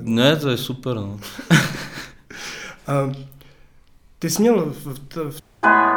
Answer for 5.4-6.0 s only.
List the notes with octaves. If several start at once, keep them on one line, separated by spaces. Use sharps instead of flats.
A2 G#3 B3 G#4 B4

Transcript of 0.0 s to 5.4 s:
Ne, to je super, no. ty jsi měl v, v